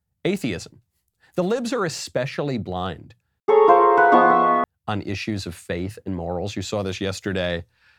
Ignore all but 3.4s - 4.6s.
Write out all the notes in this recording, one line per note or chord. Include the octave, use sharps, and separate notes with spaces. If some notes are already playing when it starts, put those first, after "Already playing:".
G#4 A4 C#5 A#5
F4 A#4 C5
B4 F#5
F3 B3 D#5 C#6
E5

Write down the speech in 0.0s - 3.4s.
atheism. The libs are especially blind